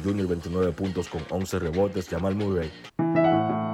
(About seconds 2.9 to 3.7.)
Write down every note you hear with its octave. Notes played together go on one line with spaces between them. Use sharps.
E3
E3 E5
F#5
A2
A2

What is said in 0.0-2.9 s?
Jr. 29 puntos con 11 rebotes. Jamal Murray